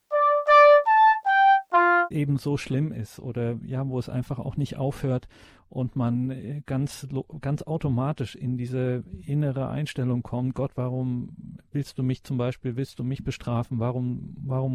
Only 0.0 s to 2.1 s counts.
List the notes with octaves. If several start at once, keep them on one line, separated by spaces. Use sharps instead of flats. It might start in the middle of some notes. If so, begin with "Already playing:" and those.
D5
D5
A5
G5
F4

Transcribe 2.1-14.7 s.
eben so schlimm ist oder ja, wo es einfach auch nicht aufhört und man äh, ganz, ganz automatisch in diese innere Einstellung kommt, Gott, warum willst du mich zum Beispiel, willst du mich bestrafen? Warum, warum